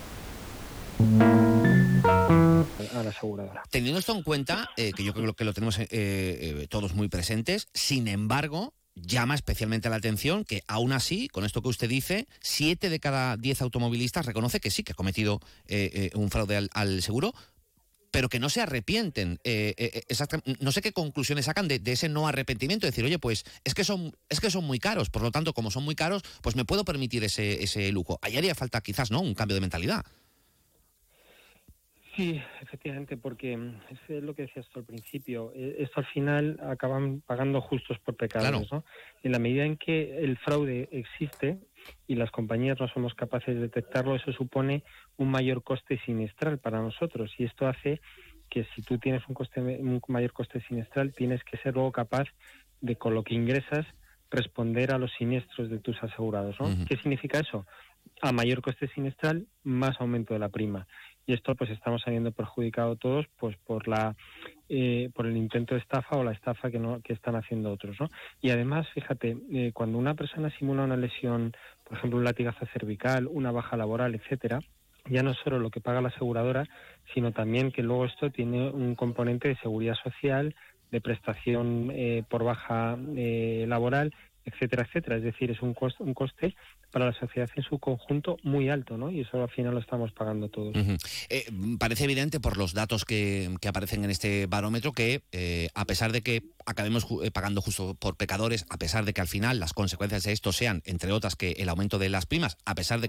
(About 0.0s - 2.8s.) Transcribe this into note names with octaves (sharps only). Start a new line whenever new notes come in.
A2 A3
A#3 E4
C3 F#3 A6
F#2 A#4 E5
E3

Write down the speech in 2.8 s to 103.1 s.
a la aseguradora. Teniendo esto en cuenta, eh, que yo creo que lo tenemos eh, eh, todos muy presentes, sin embargo, llama especialmente la atención que aún así, con esto que usted dice, siete de cada diez automovilistas reconoce que sí, que ha cometido eh, eh, un fraude al, seguro, pero que no se arrepienten. Eh, eh, no sé qué conclusiones sacan de, de ese no arrepentimiento, decir, oye, pues es que son es que son muy caros, por lo tanto, como son muy caros, pues me puedo permitir ese, ese lujo. Ahí haría falta quizás, ¿no? Un cambio de mentalidad. Sí, efectivamente, porque mm, es lo que decías tú al principio. eh, Esto al final acaban pagando justos por pecadores, ¿no? En la medida en que el fraude existe y las compañías no somos capaces de detectarlo, eso supone un mayor coste sinistral para nosotros y esto hace que si tú tienes un coste un mayor coste sinistral tienes que ser luego capaz de con lo que ingresas responder a los siniestros de tus asegurados, ¿no? ¿Qué significa eso? A mayor coste sinistral, más aumento de la prima y esto pues estamos saliendo perjudicado todos pues por la eh, por el intento de estafa o la estafa que no que están haciendo otros ¿no? y además fíjate eh, cuando una persona simula una lesión por ejemplo un latigazo cervical una baja laboral etcétera ya no solo lo que paga la aseguradora sino también que luego esto tiene un componente de seguridad social de prestación eh, por baja eh, laboral etcétera etcétera es decir es un coste, un coste para la sociedad en su conjunto muy alto, ¿no? Y eso al final lo estamos pagando todos. Eh, parece evidente por los datos que, que aparecen en este barómetro que, eh, a pesar de que acabemos eh, pagando justo por pecadores, a pesar de que al final las consecuencias de esto sean, entre otras, que el aumento de las primas, a pesar de